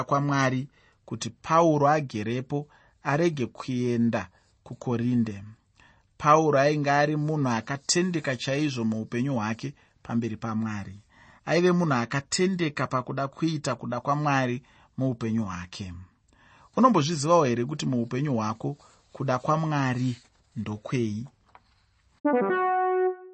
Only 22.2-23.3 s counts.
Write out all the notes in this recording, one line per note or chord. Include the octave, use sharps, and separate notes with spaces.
D4
B3
G3
F#4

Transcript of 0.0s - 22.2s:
kwamwari kuti pauro agerepo arege kuenda kukorinde. Pauro ainge ari munhu akatendeka chaizvo muupenyu hwake pamberi pamwari. Aive munhu akatendeka pakuda kuita kuda kwamwari muupenyu hwake. Unombozvizivawo here kuti muupenyu hwako kuda kwamwari ndokwei?